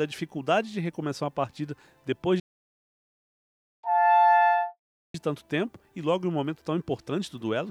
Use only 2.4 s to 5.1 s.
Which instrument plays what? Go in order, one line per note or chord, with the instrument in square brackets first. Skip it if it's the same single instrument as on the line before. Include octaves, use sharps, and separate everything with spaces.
[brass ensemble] F5 A5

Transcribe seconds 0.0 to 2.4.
dificuldade de recomeçar uma partida depois